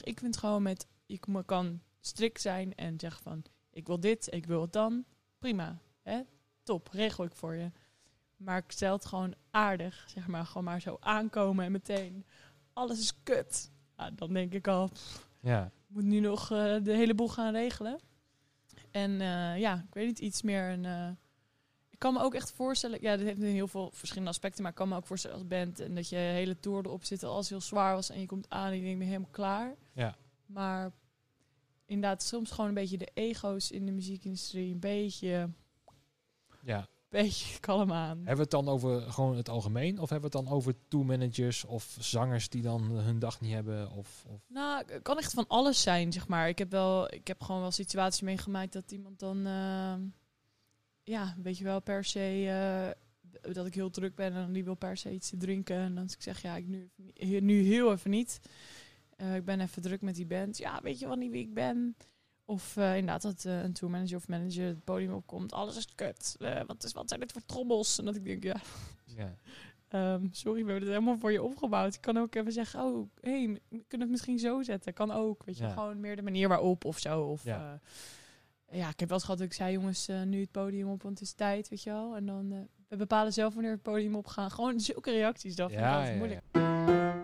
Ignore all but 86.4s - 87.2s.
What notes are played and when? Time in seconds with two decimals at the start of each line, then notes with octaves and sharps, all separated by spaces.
86.55 E3 E4
86.88 F3 F4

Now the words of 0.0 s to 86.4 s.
Ik vind gewoon met, ik kan strikt zijn en zeggen van... Ik wil dit, ik wil het dan. Prima, hè? top, regel ik voor je. Maar ik stel het gewoon aardig, zeg maar. Gewoon maar zo aankomen en meteen. Alles is kut. Ja, dan denk ik al, Ja, ik moet nu nog eh, de hele boel gaan regelen. En eh, ja, ik weet niet, iets meer een... eh, ik kan me ook echt voorstellen... Ja, dit heeft heel veel verschillende aspecten. Maar ik kan me ook voorstellen als band... en dat je hele tour erop zit... als heel zwaar was en je komt aan en je denkt, ik ben helemaal klaar. ja, Maar inderdaad, soms gewoon een beetje de ego's in de muziekindustrie... een beetje, ja. beetje kalm aan. Hebben we het dan over gewoon het algemeen? Of hebben we het dan over tourmanagers of zangers die dan hun dag niet hebben? Of, of... Nou, het kan echt van alles zijn, zeg maar. Ik heb, wel, ik heb gewoon wel situaties meegemaakt dat iemand dan, eh, ja, weet je wel, per se, eh, dat ik heel druk ben en die wil per se iets te drinken. En dan ik zeg, ja, ik nu, nu heel even niet. Eh, ik ben even druk met die band. Ja, weet je wel niet wie ik ben? Of eh, inderdaad dat eh, een tourmanager of manager het podium opkomt. Alles is kut. Wat, is, wat zijn dit voor trommels? En dat ik denk, ja, Ja. Ehm, sorry, we hebben het helemaal voor je opgebouwd. Ik kan ook even zeggen, oh, hey, we kunnen het misschien zo zetten. Kan ook, weet je, Ja. gewoon meer de manier waarop of zo. Of, Ja. ja. ik heb wel eens gehad dat ik zei, jongens, nu het podium op, want het is tijd, weet je wel. En dan, we bepalen zelf wanneer we het podium op gaan. Gewoon zulke reacties, dat vind ik Ja, altijd ja, moeilijk.